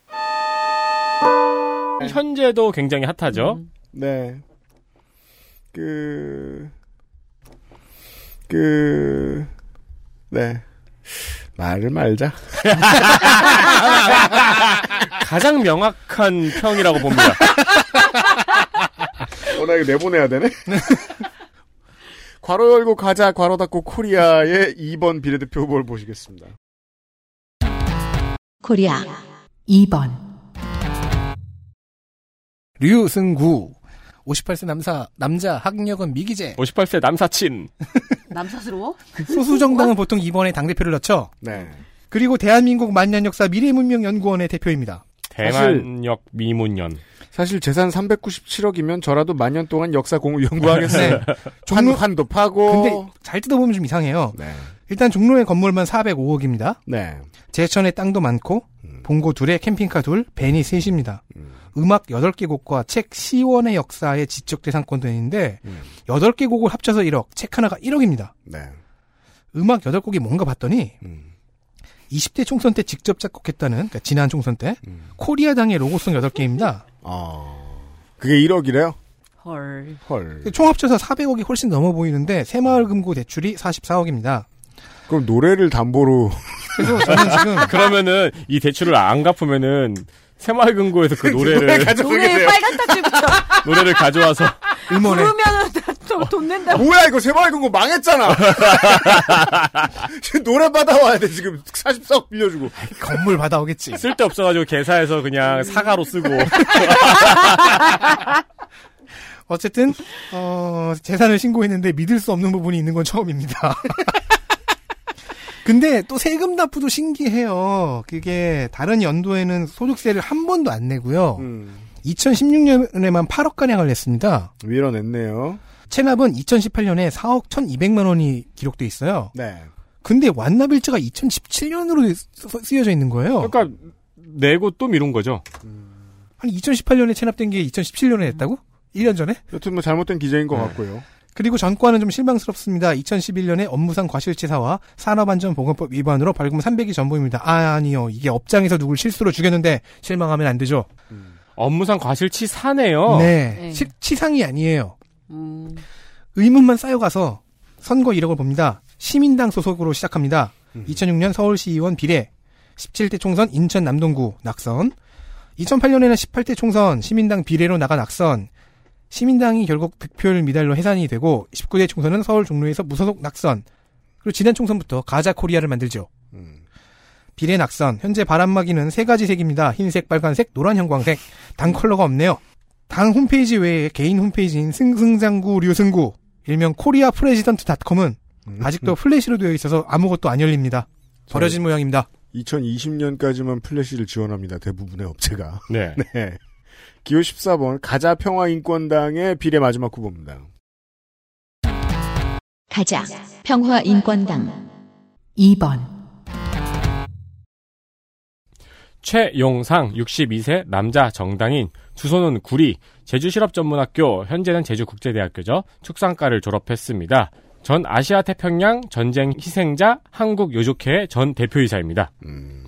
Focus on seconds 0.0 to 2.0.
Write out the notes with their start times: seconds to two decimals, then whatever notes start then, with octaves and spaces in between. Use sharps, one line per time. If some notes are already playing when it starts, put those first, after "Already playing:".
0.14 D#5 A5
1.21 D4 B4